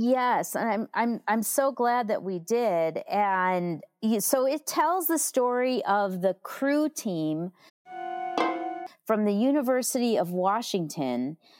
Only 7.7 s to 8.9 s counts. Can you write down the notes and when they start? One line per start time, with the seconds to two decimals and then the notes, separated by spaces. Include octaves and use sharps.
7.88 F4 F#5
8.38 E4 C5